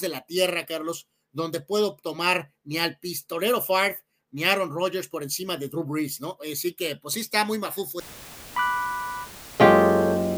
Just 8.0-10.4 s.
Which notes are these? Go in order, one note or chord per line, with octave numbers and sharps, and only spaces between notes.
B5 D6 F#6
F#1 G#3 F4 G4 A4 C#5 D#5 G6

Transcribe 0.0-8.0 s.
de la tierra, Carlos, donde puedo tomar ni al pistolero Favre ni a Aaron Rodgers por encima de Drew Brees, ¿no? Así que, pues sí está muy mafufo